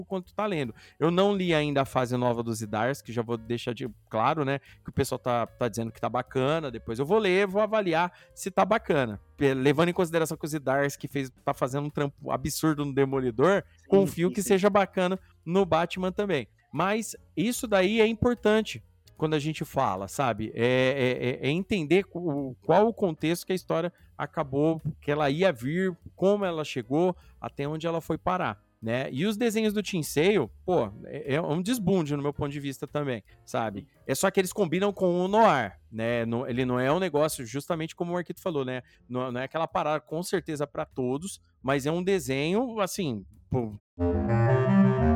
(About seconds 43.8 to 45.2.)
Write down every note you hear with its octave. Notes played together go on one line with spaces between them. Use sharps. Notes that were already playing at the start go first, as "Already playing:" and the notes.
F2
C#2
A#2
C3
G3
C3
D#2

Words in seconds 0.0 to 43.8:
quando tá lendo. Eu não li ainda a fase nova dos Idars, que já vou deixar de claro, né? Que o pessoal tá, tá dizendo que tá bacana. Depois eu vou ler, vou avaliar se tá bacana. Levando em consideração que os Idars que fez, tá fazendo um trampo absurdo no Demolidor, sim, confio sim, que sim. seja bacana no Batman também. Mas isso daí é importante quando a gente fala, sabe? É, é, é, é entender o, qual o contexto que a história acabou, que ela ia vir, como ela chegou, até onde ela foi parar. Né? E os desenhos do Sale, pô, é, é um desbunde no meu ponto de vista também, sabe? É só que eles combinam com o Noir, né? ele não é um negócio, justamente como o Arquito falou, né? Não, não é aquela parada com certeza para todos, mas é um desenho, assim,